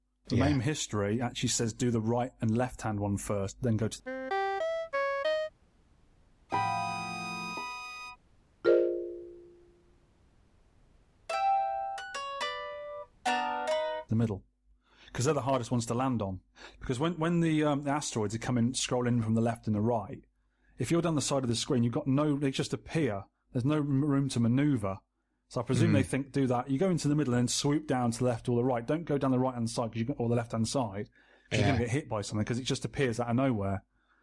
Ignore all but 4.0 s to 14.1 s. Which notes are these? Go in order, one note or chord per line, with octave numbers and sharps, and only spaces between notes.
C4
G4
E5
C#5
D#5
E2 A2 F3 F#5 G5 B5 D#6
B5
F4 G#4 A#4 C5 D5 D#5
E5 G5
F#6
C#5
B4 D5
B3 D4 A#4 A5
D#4 B4